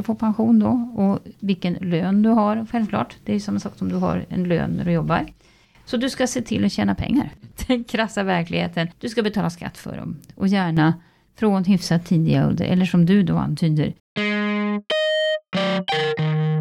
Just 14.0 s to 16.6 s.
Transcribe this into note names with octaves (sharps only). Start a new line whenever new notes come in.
G#3
D#5
F#3 D5
A#4 G5
D#3